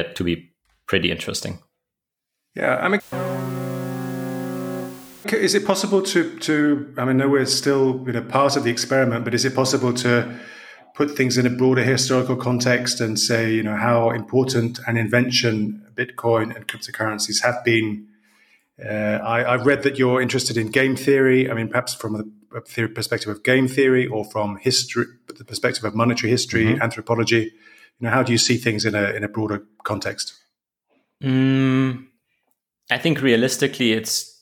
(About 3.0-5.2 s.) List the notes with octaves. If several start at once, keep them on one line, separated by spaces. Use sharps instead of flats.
C3 F#3